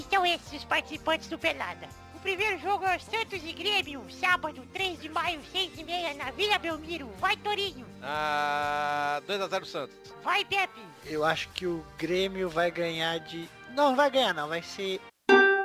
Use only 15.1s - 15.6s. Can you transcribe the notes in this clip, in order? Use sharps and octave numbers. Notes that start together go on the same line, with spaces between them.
G4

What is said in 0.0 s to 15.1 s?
são esses os participantes do Pelada. O primeiro jogo é o Santos e Grêmio, sábado, 3 de maio, 6 e meia, na Vila Belmiro. Vai, Torinho. Ah, 2x0 Santos. Vai, Pepe. Eu acho que o Grêmio vai ganhar de... Não, não vai ganhar não, vai ser